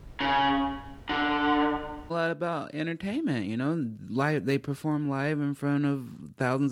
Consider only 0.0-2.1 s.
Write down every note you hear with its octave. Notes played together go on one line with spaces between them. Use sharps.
C#3
D3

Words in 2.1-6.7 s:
lot about entertainment. You know, live they perform live in front of thousands